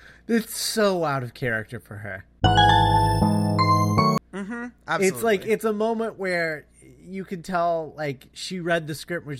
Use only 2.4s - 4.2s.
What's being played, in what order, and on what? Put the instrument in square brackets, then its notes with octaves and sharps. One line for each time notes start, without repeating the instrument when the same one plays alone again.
[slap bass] G#1 G#2 E3 [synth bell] F#5
[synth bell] G#5
A5
[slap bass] G#2 E3 G#3
[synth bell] C6
[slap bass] D#3 F#3 A3 [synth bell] C#6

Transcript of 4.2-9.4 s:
Mm-hmm. Absolutely. It's like it's a moment where you can tell like she read the script, which